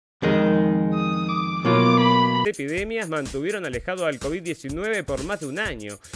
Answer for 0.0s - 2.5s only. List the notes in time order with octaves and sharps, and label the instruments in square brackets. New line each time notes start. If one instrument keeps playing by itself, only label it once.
[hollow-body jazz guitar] F2 D#3 G#3 D#4
[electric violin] D#6
D6
[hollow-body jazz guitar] B2 F#3 A#3 F4 [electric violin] D6
[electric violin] B5